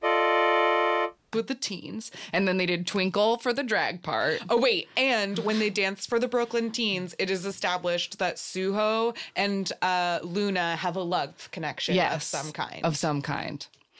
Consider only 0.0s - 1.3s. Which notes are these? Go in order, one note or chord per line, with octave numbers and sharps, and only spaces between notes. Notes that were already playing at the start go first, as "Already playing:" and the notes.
F4 A4 D5 D#5